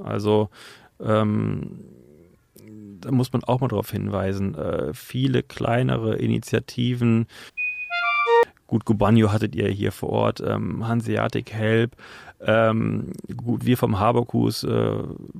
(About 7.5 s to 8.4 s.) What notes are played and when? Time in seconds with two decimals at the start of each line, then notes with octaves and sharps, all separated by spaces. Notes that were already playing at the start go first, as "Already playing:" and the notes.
7.57 D#7
7.90 F5
8.03 D6
8.27 A#4 A#5